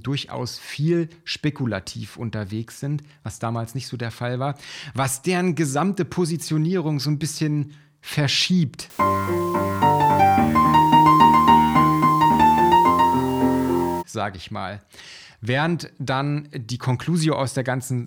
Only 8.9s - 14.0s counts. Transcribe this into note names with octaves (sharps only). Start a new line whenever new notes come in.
G2 C6
F3
G2
D3 A#5
A5
G2
G5
D#2
C6
D#3
A#5
D#3 A#5
C6
D#2 A#5
C6
D#2 A#5
D#3 C6
D#3 C6
A#5
D#2
A5
F3 A5
A#5
F2 C6
A#5
C3
F2
F3